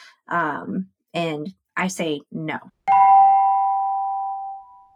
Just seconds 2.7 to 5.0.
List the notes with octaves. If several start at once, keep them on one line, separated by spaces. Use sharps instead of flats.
G5 B5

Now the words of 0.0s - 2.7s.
Um, and I say no.